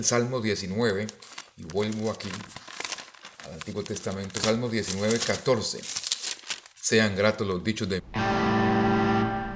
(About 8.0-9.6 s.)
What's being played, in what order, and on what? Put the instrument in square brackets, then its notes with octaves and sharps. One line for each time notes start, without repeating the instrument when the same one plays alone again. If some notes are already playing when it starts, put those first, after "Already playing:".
[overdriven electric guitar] A2 G3